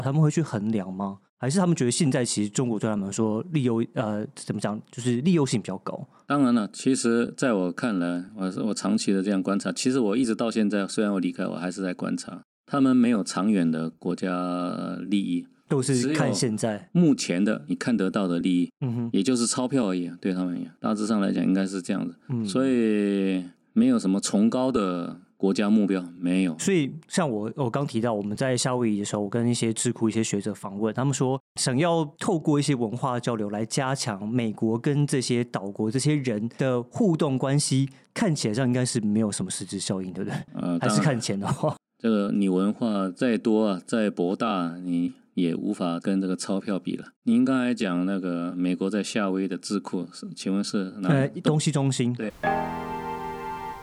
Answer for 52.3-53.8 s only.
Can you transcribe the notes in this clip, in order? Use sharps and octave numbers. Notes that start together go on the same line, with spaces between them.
E2 G#3 G4 A#4 D#5 G5 A5 C6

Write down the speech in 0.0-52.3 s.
他们会去衡量吗？还是他们觉得现在其实中国对他们来说利诱呃怎么讲，就是利诱性比较高？当然了，其实在我看来，我是我长期的这样观察，其实我一直到现在，虽然我离开，我还是在观察，他们没有长远的国家利益，都是看现在，目前的你看得到的利益，嗯哼，也就是钞票而已，对他们而言，大致上来讲应该是这样子。嗯，所以没有什么崇高的国家目标，没有。所以，像我我刚提到，我们在夏威夷的时候，我跟一些智库、一些学者访问，他们说，想要透过一些文化交流来加强美国跟这些岛国这些人的互动关系，看起来这样应该是没有什么实质效应，对不对？呃，还是看钱的话，这个你文化再多啊，再博大，你也无法跟这个钞票比了。您刚才讲那个美国在夏威夷的智库，是请问是哪呃，东西中心对。